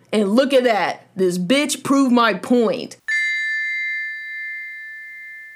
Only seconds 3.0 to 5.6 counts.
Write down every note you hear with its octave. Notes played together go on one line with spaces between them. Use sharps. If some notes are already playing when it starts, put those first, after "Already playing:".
A6 C7